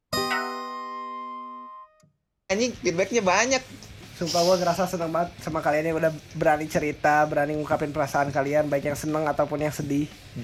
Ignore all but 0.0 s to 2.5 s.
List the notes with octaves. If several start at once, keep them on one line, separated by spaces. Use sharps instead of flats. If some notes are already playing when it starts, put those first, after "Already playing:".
B3 G4 D#5 C6
E5 F#5 A#5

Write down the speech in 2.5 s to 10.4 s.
anjing Feedbacknya banyak Sumpah gue ngerasa seneng banget sama kalian yang udah berani cerita, berani ngungkapin perasaan kalian, baik yang seneng ataupun yang sedih.